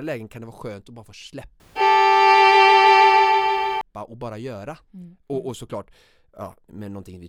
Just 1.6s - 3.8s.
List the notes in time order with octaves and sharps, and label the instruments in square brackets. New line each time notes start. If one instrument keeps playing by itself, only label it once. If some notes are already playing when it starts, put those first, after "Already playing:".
[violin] G4 A4